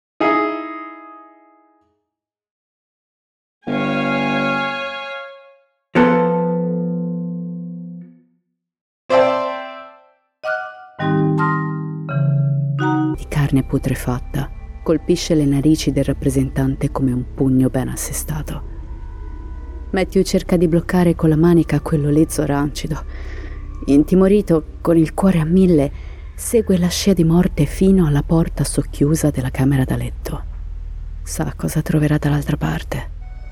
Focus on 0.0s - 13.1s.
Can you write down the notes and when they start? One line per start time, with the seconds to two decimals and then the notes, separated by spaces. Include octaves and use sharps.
0.20 D#4 E4 G#4
3.67 G1 C#5 F5 G#5
5.95 F3 B3 A4
9.09 C4 C5 D5 E5 G5 A5
10.44 D#5 F#5 D6 F6 F#6
10.99 G#2 D#3 G3 C4 D#4 G4
11.38 A5 C6 D#6 F6 A#6
12.09 C#3 E3
12.79 D#4 F#4 F#5 A#5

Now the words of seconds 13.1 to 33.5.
di carne putrefatta colpisce le narici del rappresentante come un pugno ben assestato. Matthew cerca di bloccare con la manica quello lezzo rancido. Intimorito, con il cuore a mille, segue la scia di morte fino alla porta socchiusa della camera da letto. Sa cosa troverà dall'altra parte.